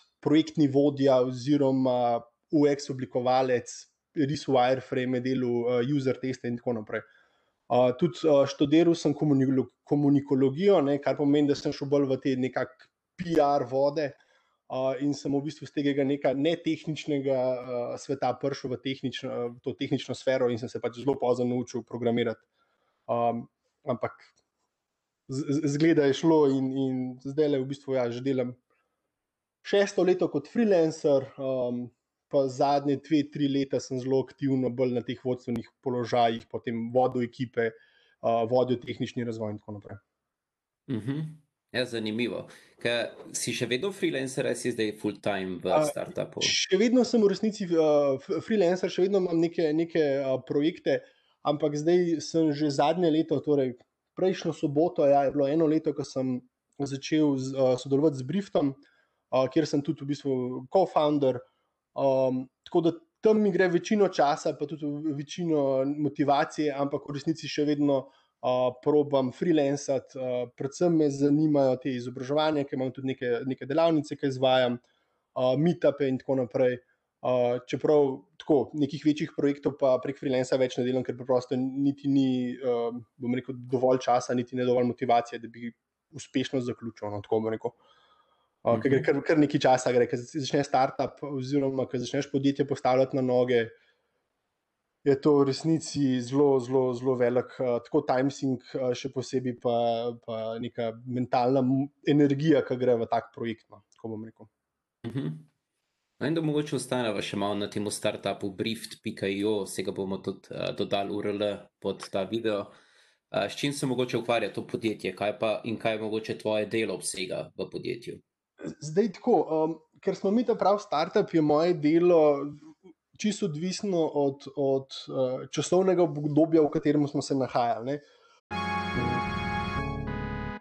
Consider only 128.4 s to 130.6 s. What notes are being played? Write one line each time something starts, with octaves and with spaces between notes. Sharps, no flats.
F#2 F3 G#3 G#5 C#6
F2 B2 D#3
D#1
D1 C#3 A3
G#3 B3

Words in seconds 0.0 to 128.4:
projektni vodja oziroma UX oblikovalec, res wireframe, delu uh, user teste in tako naprej. Uh, tudi uh, študiral sem komunikologijo, ne, kar pomeni, da sem šel bolj v te nekakšne PR vode uh, in sem v bistvu z tega nekaj netehničnega uh, sveta prišel v, tehnično, v to tehnično sfero in sem se pač zelo pozno naučil programirati. Um, ampak zgleda je šlo in, in zdaj le v bistvu ja, že delam šesto leto kot freelancer. Um, pa zadnje dve, tri leta sem zelo aktivno bolj na teh vodstvenih položajih, potem vodil ekipe, uh, vodil tehnični razvoj in tako naprej. Uh mhm. -huh. Ja, zanimivo. Kaj, si še vedno freelancer, ali si zdaj full-time v startupu? Uh, še vedno sem v resnici uh, freelancer, še vedno imam neke, neke uh, projekte, ampak zdaj sem že zadnje leto, torej prejšnjo soboto, ja, je bilo eno leto, ko sem začel z, uh, sodelovati z Briftom, uh, kjer sem tudi v bistvu co-founder. Um, tako da tam mi gre večino časa, pa tudi večino motivacije, ampak v resnici še vedno uh, probam freelancati. Uh, predvsem me zanimajo te izobraževanja, ker imam tudi neke, neke delavnice, ki izvajam, uh, meetupe in tako naprej. Uh, čeprav tako nekih večjih projektov pa prek freelanca več ne delam, ker preprosto niti ni, uh, bom rekel, dovolj časa, niti ne dovolj motivacije, da bi uspešno zaključil. No, tako bom rekel. Uh, Uh, ker gre kar, kar nekaj časa, gre, ker začneš startup, oziroma ker začneš podjetje postavljati na noge, je to v resnici zelo, zelo, zelo velik, uh, tako timesink, uh, še posebej pa, pa neka mentalna energija, ki gre v tak projekt. No, tako bom rekel. Uh mhm. -huh. No, in da mogoče ostaneva še malo na tem startupu brift.io, se ga bomo tudi uh, dodali URL pod ta video. Uh, s čim se mogoče ukvarja to podjetje, kaj pa in kaj mogoče tvoje delo obsega v podjetju? Zdaj, tako, um, ker smo mi ta pravi startup, je moje delo čisto odvisno od, od uh, časovnega obdobja, v katerem smo se nahajali.